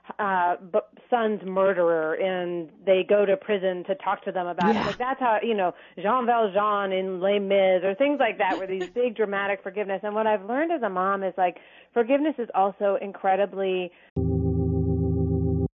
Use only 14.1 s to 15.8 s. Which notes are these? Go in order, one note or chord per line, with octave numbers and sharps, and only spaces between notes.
E2 A2 D#3 E3 C4 G4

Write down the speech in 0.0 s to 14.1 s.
uh b- son's murderer and they go to prison to talk to them about Yeah. it. Like that's how you know Jean Valjean in Les Mis or things like that, where these big dramatic forgiveness. And what I've learned as a mom is like forgiveness is also incredibly